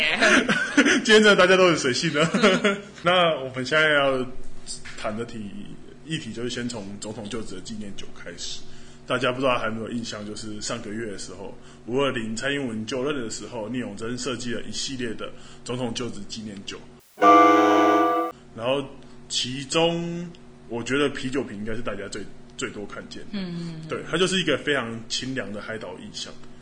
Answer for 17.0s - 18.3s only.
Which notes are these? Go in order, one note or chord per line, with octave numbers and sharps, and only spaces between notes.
G#2 E4 B4 F5 F#5 D6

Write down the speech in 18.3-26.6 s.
然后其中我觉得啤酒瓶应该是大家最最多看见的，嗯，嗯嗯，对，它就是一个非常清凉的海岛意象，